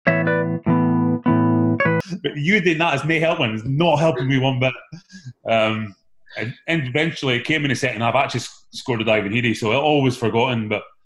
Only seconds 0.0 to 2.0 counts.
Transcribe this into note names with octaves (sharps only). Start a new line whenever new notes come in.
A2 E3 B3 C#5 E5
B4 D5
A2 E3 B3
A2 E3 B3
C#5
A2 E3 B4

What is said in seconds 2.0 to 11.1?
but you doing that is no helping. It's not helping me one bit. Um, and, and, eventually it came in the second half. I actually scored a diving heady, so I always forgotten. But